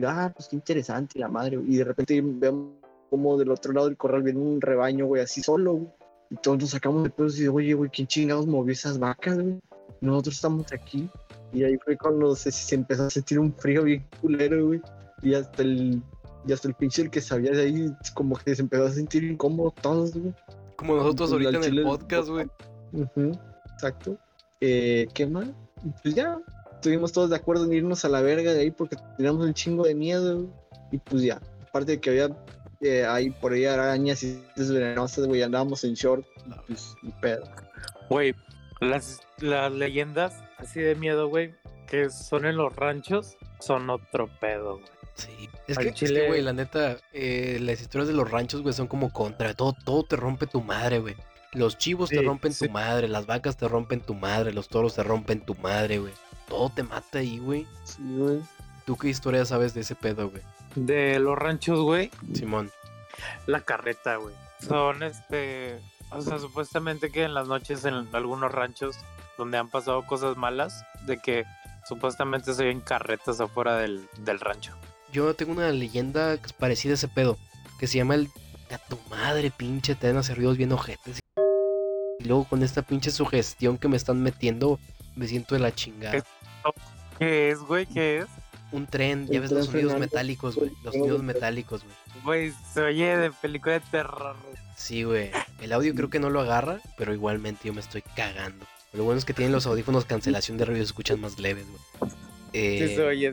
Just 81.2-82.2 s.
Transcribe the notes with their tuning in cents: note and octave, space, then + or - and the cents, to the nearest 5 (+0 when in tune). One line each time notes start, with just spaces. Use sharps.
G4 +0 D#5 +0